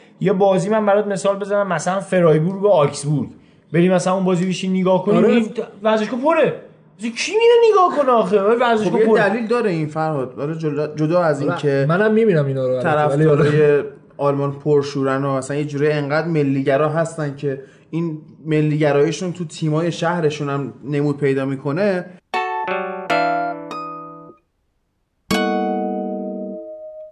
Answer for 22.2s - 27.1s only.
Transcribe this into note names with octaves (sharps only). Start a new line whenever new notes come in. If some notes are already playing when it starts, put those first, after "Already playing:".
F#4 A4 A5
F#3 G3
E3 D4 E5 F5
D#6
G3 A#3 B3 E4 A4 D#5 F#5 C#6